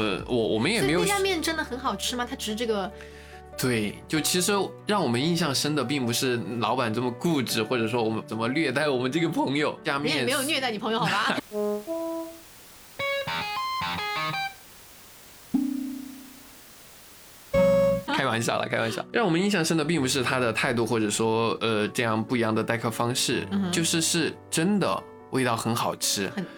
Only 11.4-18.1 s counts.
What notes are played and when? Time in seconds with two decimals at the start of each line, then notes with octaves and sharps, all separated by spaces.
11.53 G#3
11.88 E4
13.00 C#5
13.27 E2
13.41 G#4
13.56 C6
13.82 F2
13.99 G#4
14.16 D#3
14.34 G5
15.54 A#3 C4 D4
17.54 B1 F3 G3 C#5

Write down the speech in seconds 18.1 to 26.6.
开玩笑了，开玩笑。让我们印象深的并不是他的态度，或者说呃这样不一样的待客方式，嗯就是是真的味道很好吃，